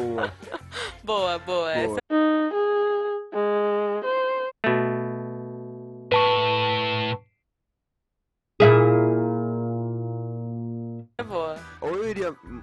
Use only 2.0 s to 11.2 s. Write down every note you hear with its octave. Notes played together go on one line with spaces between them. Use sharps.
D#4
G#4
G#3
C5
B2 A3
A2 E4 B4 A5 C#6
A#2 E4 G#4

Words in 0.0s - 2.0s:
Boa. Boa, boa, essa Boa.